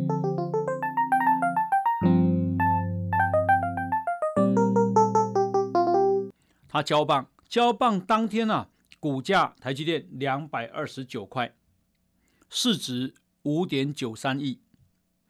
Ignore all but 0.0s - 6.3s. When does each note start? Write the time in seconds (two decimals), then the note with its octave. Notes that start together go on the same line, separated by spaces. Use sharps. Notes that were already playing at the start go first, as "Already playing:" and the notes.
Already playing: D3 F3 C4
0.10 A4
0.24 G4
0.38 F4
0.54 A4
0.68 C5
0.83 A5
0.97 A#5
1.12 G5
1.20 A#5
1.27 A5
1.42 F5
1.56 A5
1.72 G5
1.86 A#5
2.01 G2 F3 C4
2.60 A5
3.13 A5
3.20 G5
3.34 D#5
3.49 G5
3.63 F5
3.77 G5
3.92 A5
4.07 F5
4.22 D#5
4.36 A#2 G3 C4 D5
4.57 A#4
4.76 A#4
4.96 A4
5.15 A4
5.35 G4
5.54 G4
5.75 F4
5.87 F4
5.94 G4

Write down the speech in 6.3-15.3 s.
他交棒，交棒当天啊，股价台积电两百二十九块，市值五点九三亿。